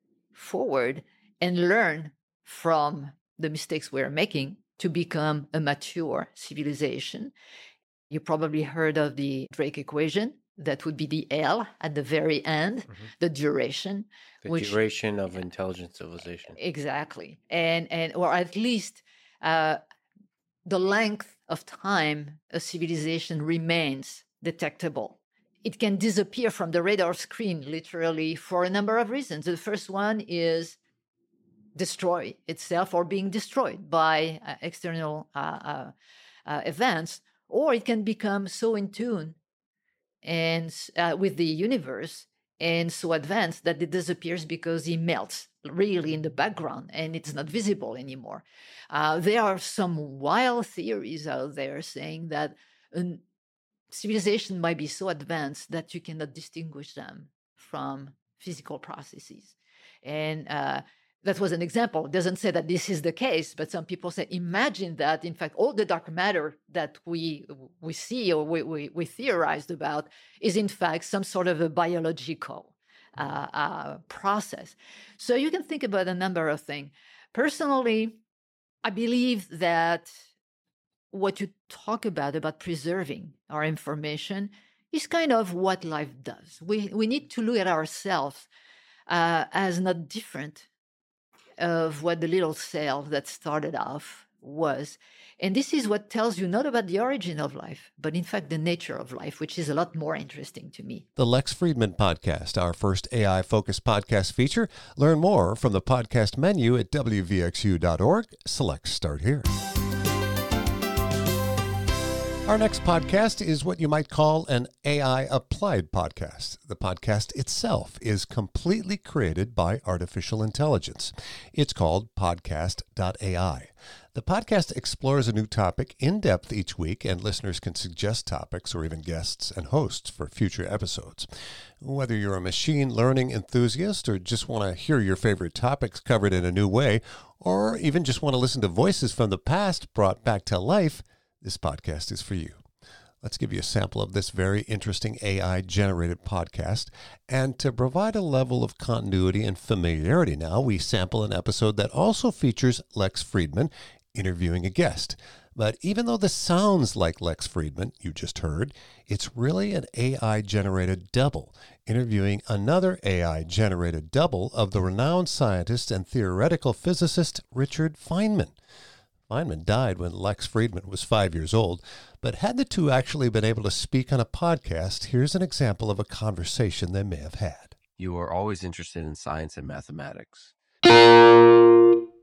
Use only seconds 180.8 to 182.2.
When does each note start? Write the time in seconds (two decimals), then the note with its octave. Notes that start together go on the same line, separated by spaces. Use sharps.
180.85 F4 A#4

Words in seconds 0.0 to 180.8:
forward and learn from the mistakes we are making to become a mature civilization. You probably heard of the Drake equation. That would be the L at the very end, mm-hmm. the duration. The which, duration of intelligent civilization. Exactly. And, and, or at least, uh, the length of time a civilization remains detectable. It can disappear from the radar screen literally for a number of reasons. The first one is destroy itself or being destroyed by uh, external uh, uh, uh events, or it can become so in tune and uh, with the universe and so advanced that it disappears because it melts really in the background and it's not visible anymore. Uh, there are some wild theories out there saying that civilization might be so advanced that you cannot distinguish them from physical processes. And uh, that was an example. It doesn't say that this is the case, but some people say, imagine that, in fact, all the dark matter that we, we see or we, we, we theorized about is in fact some sort of a biological uh, uh, process. So you can think about a number of things. Personally, I believe that what you talk about, about preserving our information, is kind of what life does. We, we need to look at ourselves uh, as not different of what the little cell that started off was. And this is what tells you not about the origin of life, but in fact the nature of life, which is a lot more interesting to me. The Lex Fridman Podcast, our first AI focused podcast feature. Learn more from the podcast menu at WVXU.org. Select Start Here. Our next podcast is what you might call an AI applied podcast. The podcast itself is completely created by artificial intelligence. It's called podcast.ai. The podcast explores a new topic in depth each week, and listeners can suggest topics or even guests and hosts for future episodes. Whether you're a machine learning enthusiast or just want to hear your favorite topics covered in a new way, or even just want to listen to voices from the past brought back to life, this podcast is for you. Let's give you a sample of this very interesting AI generated podcast. And to provide a level of continuity and familiarity now, we sample an episode that also features Lex Fridman interviewing a guest. But even though this sounds like Lex Fridman, you just heard, it's really an AI generated double, interviewing another AI generated double of the renowned scientist and theoretical physicist Richard Feynman. Feynman died when Lex Fridman was five years old, but had the two actually been able to speak on a podcast, here's an example of a conversation they may have had. You were always interested in science and mathematics.